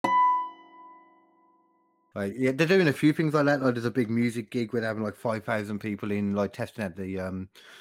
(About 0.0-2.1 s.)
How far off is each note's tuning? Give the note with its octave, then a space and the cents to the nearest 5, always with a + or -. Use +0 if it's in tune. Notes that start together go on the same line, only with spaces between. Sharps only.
B5 +15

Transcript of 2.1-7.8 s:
Like, yeah, they're doing a few things like that. Like there's a big music gig where they're having like five thousand people in, like testing out the um